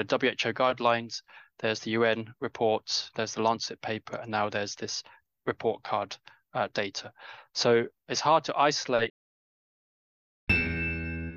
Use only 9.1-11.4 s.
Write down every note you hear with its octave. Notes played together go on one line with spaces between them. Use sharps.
E2 E7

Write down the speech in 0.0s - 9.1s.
WHO guidelines, there's the UN reports, there's the Lancet paper, and now there's this report card uh, data. So it's hard to isolate